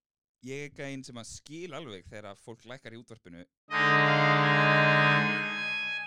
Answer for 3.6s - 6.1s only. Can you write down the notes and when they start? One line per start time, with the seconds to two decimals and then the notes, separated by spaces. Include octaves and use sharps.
3.70 D3 G#3 D#4 D#5
4.06 F5
4.43 G#5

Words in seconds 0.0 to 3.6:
ég er gæinn sem að skil alveg þegar að fólk lækkar í útvarpinu